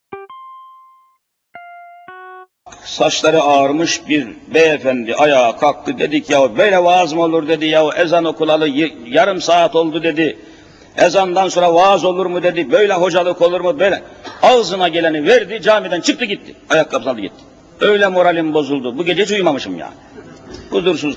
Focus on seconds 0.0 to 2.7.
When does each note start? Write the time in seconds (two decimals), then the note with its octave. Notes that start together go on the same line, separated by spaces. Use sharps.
0.13 G4
0.30 C6
1.55 F5
2.08 F#4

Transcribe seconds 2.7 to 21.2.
saçları ağarmış bir beyefendi ayağa kalktı. Dedik ya böyle vaaz mı olur dedi ya ezan okulalı yarım saat oldu dedi. Ezandan sonra vaaz olur mu dedi. Böyle hocalık olur mu böyle. Ağzına geleni verdi camiden çıktı gitti. Ayakkabısını aldı gitti. Öyle moralim bozuldu. Bu gece hiç uyumamışım yani. Huzursuz